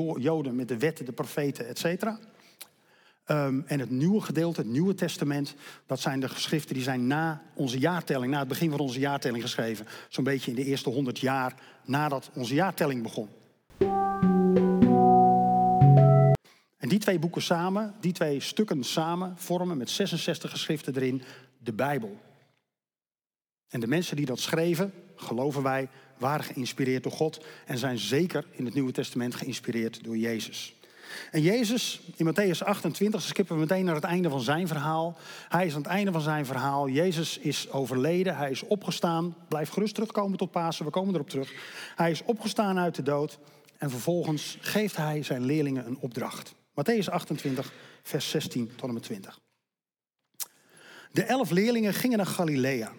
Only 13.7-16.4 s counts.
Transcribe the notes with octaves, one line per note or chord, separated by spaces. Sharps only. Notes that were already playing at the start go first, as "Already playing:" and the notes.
G4
F#3
B4
B3
C#3
E5